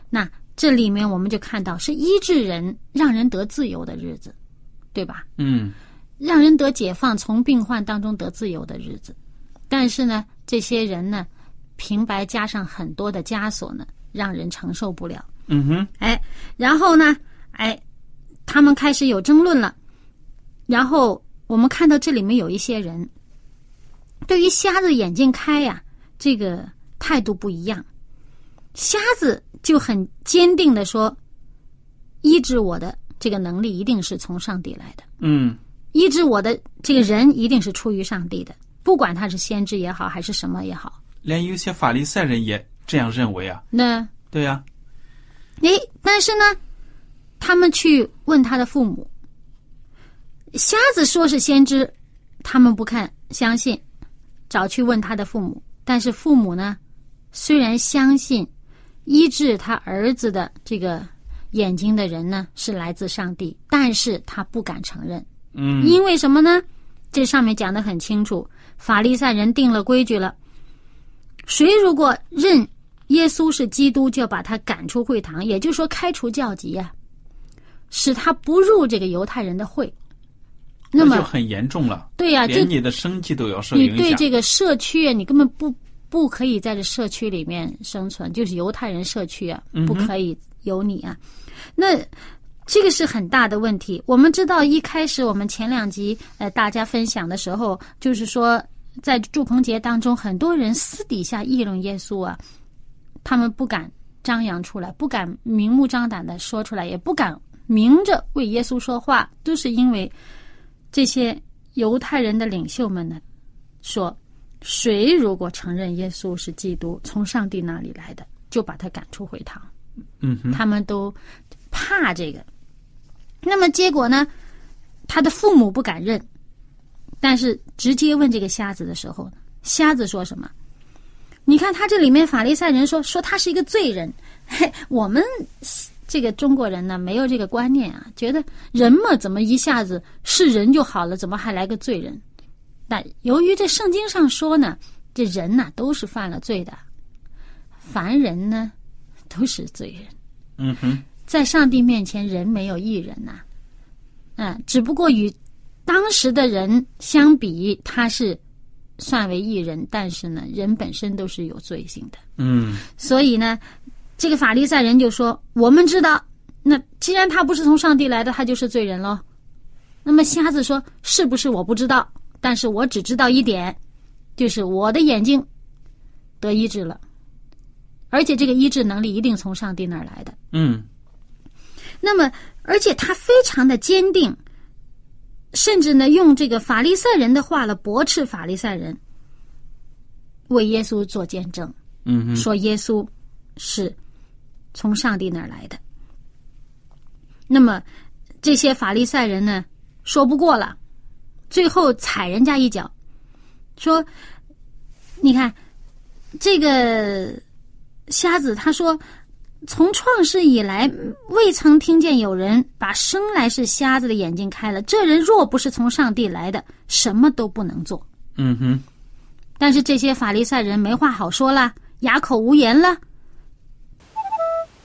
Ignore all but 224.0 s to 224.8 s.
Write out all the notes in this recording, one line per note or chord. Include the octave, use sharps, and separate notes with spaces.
A5
G5
A5
E5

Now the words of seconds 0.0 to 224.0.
那这里面我们就看到是医治人、让人得自由的日子，对吧？嗯，让人得解放，从病患当中得自由的日子。但是呢，这些人呢，平白加上很多的枷锁呢，让人承受不了。嗯哼，哎，然后呢，哎。他们开始有争论了，然后我们看到这里面有一些人，对于瞎子眼睛开呀，这个态度不一样。瞎子就很坚定的说：“医治我的这个能力一定是从上帝来的。”嗯，医治我的这个人一定是出于上帝的，不管他是先知也好，还是什么也好。连有些法利赛人也这样认为啊。那对呀。哎，但是呢？他们去问他的父母，瞎子说是先知，他们不看相信，找去问他的父母。但是父母呢，虽然相信医治他儿子的这个眼睛的人呢是来自上帝，但是他不敢承认。嗯，因为什么呢？这上面讲的很清楚，法利赛人定了规矩了，谁如果认耶稣是基督，就要把他赶出会堂，也就是说开除教籍呀。使他不入这个犹太人的会，那么就很严重了。对呀，连你的生计都要受影响。你对这个社区，你根本不不可以在这社区里面生存，就是犹太人社区啊，不可以有你啊。那这个是很大的问题。我们知道，一开始我们前两集呃大家分享的时候，就是说在祝棚节当中，很多人私底下议论耶稣啊，他们不敢张扬出来，不敢明目张胆的说出来，也不敢。明着为耶稣说话，都是因为这些犹太人的领袖们呢，说谁如果承认耶稣是基督，从上帝那里来的，就把他赶出会堂。嗯，他们都怕这个。那么结果呢？他的父母不敢认，但是直接问这个瞎子的时候，瞎子说什么？你看他这里面法利赛人说说他是一个罪人，嘿，我们。这个中国人呢没有这个观念啊，觉得人嘛怎么一下子是人就好了，怎么还来个罪人？但由于这圣经上说呢，这人呐都是犯了罪的，凡人呢都是罪人。嗯哼，在上帝面前，人没有一人呐、嗯，只不过与当时的人相比，他是算为一人，但是呢，人本身都是有罪性的。嗯所以呢，这个法利赛人就说：“我们知道，那既然他不是从上帝来的，他就是罪人喽。”那么瞎子说：“是不是我不知道，但是我只知道一点，就是我的眼睛得医治了，而且这个医治能力一定从上帝那儿来的。嗯那么，而且他非常的坚定，甚至呢用这个法利赛人的话了驳斥法利赛人，为耶稣做见证。”嗯，说耶稣是从上帝那儿来的。那么这些法利赛人呢，说不过了，最后踩人家一脚，说：“你看这个瞎子，他说从创世以来，未曾听见有人把生来是瞎子的眼睛开了。这人若不是从上帝来的，什么都不能做。”嗯哼，但是这些法利赛人没话好说了，哑口无言了，就